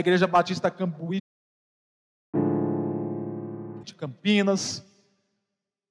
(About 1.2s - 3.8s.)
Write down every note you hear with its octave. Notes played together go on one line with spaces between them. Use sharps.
A2 D3 F3 G#3 D4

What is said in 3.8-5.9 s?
de Campinas.